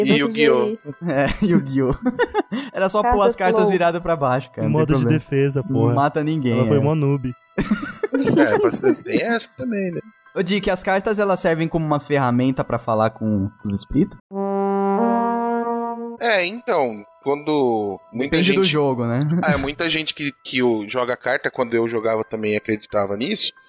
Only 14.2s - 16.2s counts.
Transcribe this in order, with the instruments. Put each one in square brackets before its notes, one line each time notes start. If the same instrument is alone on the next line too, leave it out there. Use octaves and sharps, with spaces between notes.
[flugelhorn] G3
A#3
A#3